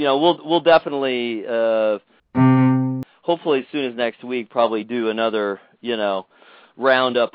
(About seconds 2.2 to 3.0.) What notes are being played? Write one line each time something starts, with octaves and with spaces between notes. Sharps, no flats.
C3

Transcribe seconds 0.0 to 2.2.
know, we'll we'll definitely uh,